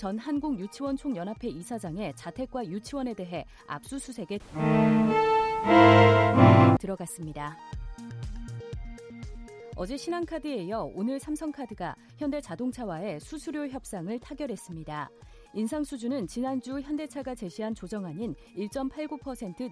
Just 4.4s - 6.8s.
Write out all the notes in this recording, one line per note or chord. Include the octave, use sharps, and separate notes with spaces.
D#3 A3
A4
G#2 E4 A4 A#4 C5 F5
G#2 B2 E3 C4 D4 F4